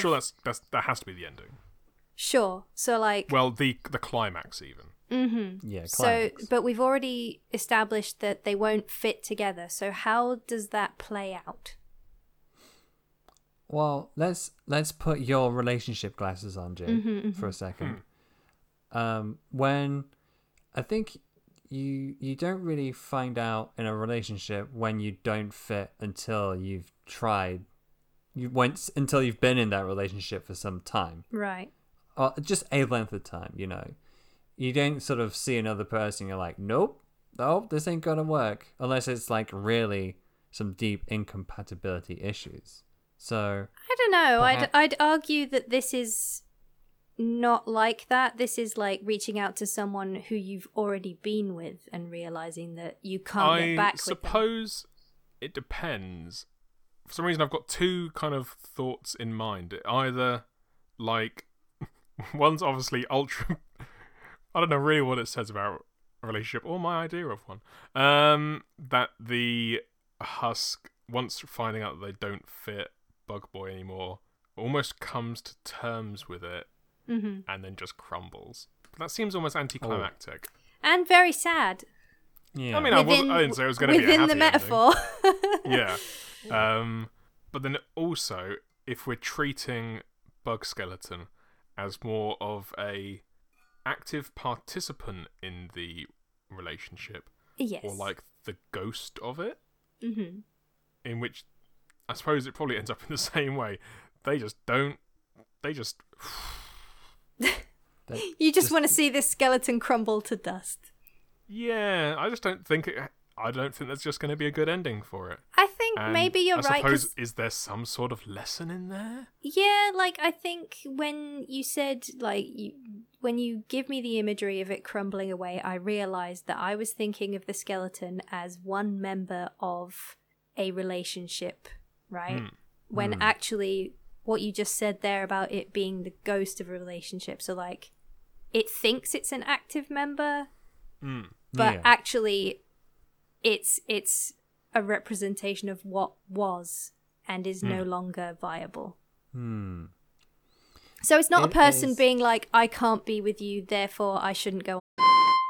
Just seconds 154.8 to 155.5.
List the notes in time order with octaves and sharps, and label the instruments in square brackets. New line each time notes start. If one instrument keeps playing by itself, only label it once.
[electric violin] C6